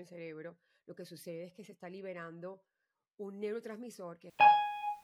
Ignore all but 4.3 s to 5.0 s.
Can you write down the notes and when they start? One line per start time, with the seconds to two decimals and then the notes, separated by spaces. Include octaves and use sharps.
4.41 G#5